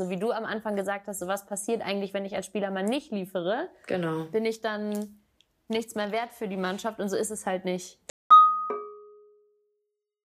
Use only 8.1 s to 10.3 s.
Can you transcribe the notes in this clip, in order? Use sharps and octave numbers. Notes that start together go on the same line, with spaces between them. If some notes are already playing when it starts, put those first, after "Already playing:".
D#6
G#4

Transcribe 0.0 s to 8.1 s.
So wie du am Anfang gesagt hast, so was passiert eigentlich, wenn ich als Spieler mal nicht liefere, Genau. bin ich dann nichts mehr wert für die Mannschaft. Und so ist es halt nicht.